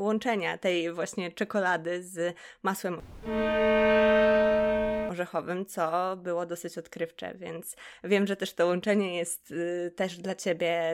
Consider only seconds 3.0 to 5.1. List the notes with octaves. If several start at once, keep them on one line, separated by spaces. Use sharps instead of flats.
A3 D#4